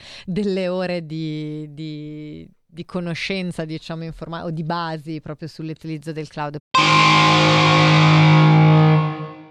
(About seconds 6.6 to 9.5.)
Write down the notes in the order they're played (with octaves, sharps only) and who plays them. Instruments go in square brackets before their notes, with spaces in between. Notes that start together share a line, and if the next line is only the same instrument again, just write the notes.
[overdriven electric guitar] D#3 C5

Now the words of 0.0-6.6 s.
delle ore di, di, di conoscenza, diciamo, informatica o di basi proprio sull'utilizzo del cloud,